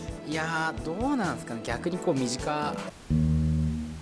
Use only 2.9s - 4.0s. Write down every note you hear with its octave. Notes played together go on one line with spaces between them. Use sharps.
D#2